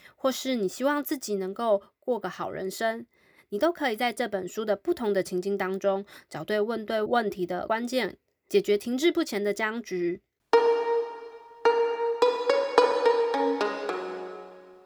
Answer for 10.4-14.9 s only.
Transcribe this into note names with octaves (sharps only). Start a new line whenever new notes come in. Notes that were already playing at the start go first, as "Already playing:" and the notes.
A#4
A#4
B4
C#5
B4
A#4
C#4
G#3
F#3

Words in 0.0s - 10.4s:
或是你希望自己能够过个好人生，你都可以在这本书的不同的情境当中，找对问对问题的关键，解决停滞不前的僵局。